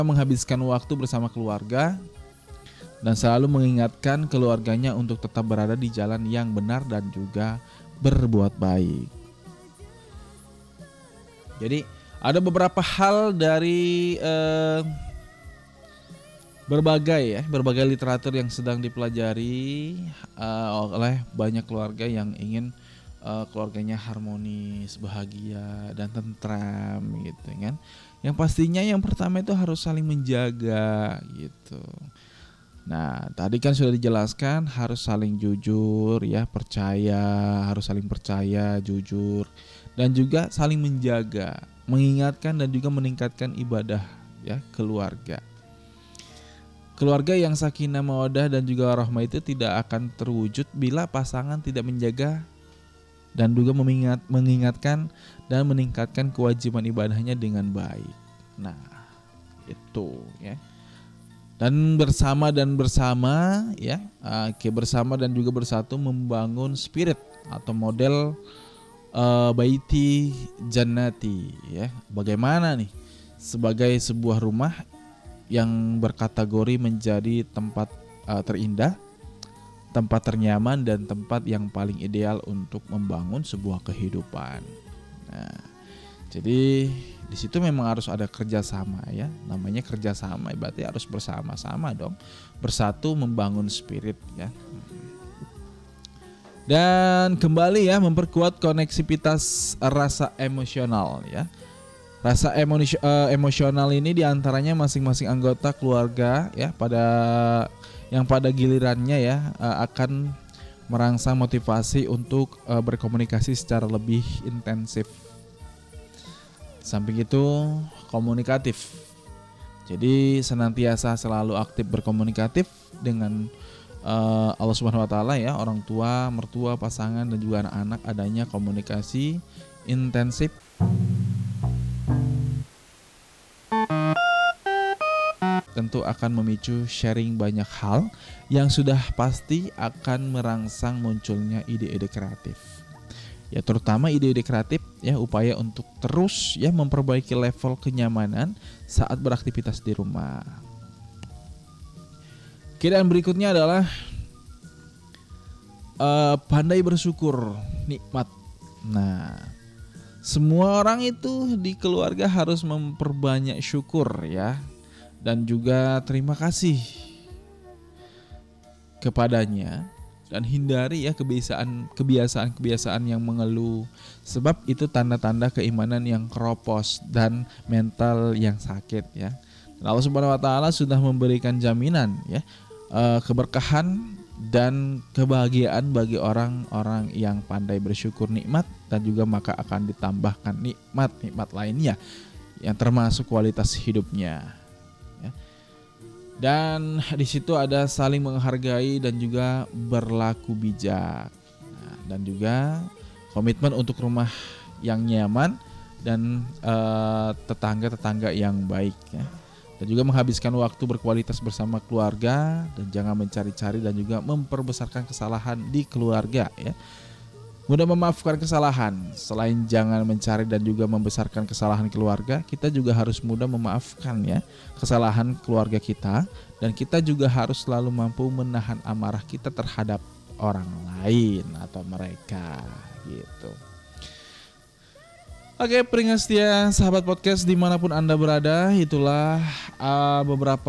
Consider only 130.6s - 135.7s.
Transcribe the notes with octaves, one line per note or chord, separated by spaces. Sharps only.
G#2 B2 F3 F#3
B1
D2 B2 D3
A3
D#3
F5
G4
D#5
F#3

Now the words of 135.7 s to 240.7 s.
tentu akan memicu sharing banyak hal yang sudah pasti akan merangsang munculnya ide-ide kreatif. Ya terutama ide-ide kreatif ya upaya untuk terus ya memperbaiki level kenyamanan saat beraktivitas di rumah. Oke berikutnya adalah eh, pandai bersyukur nikmat. Nah, semua orang itu di keluarga harus memperbanyak syukur ya dan juga terima kasih kepadanya dan hindari ya kebiasaan kebiasaan kebiasaan yang mengeluh sebab itu tanda-tanda keimanan yang keropos dan mental yang sakit ya. Dan Allah Subhanahu wa taala sudah memberikan jaminan ya eh, keberkahan dan kebahagiaan bagi orang-orang yang pandai bersyukur nikmat dan juga maka akan ditambahkan nikmat-nikmat lainnya yang termasuk kualitas hidupnya. Dan di situ ada saling menghargai dan juga berlaku bijak. Nah, dan juga komitmen untuk rumah yang nyaman dan eh, tetangga-tetangga yang baik ya dan juga menghabiskan waktu berkualitas bersama keluarga dan jangan mencari-cari dan juga memperbesarkan kesalahan di keluarga ya. Mudah memaafkan kesalahan. Selain jangan mencari dan juga membesarkan kesalahan keluarga, kita juga harus mudah memaafkan ya kesalahan keluarga kita dan kita juga harus selalu mampu menahan amarah kita terhadap orang lain atau mereka gitu. Oke, peringat setia sahabat podcast di mana pun anda berada, itulah eh, beberapa